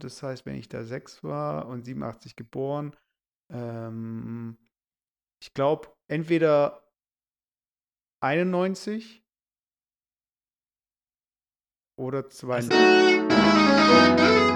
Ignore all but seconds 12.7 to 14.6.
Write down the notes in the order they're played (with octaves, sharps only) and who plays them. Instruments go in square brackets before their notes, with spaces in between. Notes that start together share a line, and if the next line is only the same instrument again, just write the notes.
[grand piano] F#3 A3 D#4 A4 [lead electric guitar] F#4
[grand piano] D#2 D#3 G#3 [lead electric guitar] E4
[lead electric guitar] E4
D#4
C#4
D#4
[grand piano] F#2 E3 B3 E4 B4
[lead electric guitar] D#4
A4
G#4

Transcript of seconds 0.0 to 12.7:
Das heißt, wenn ich da sechs war und 87 geboren, ähm, ich glaube, entweder 91 oder 92.